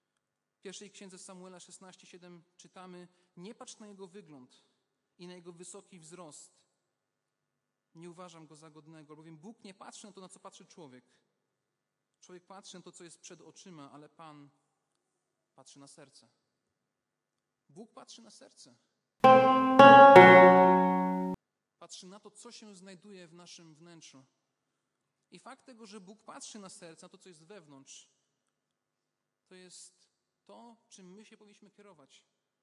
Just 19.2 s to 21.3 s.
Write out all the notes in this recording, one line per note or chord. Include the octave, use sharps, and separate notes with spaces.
C4
C#4
F#3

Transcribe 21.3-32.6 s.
Patrzy na to, co się znajduje w naszym wnętrzu. I fakt tego, że Bóg patrzy na serce, na to, co jest wewnątrz, to jest to, czym my się powinniśmy kierować.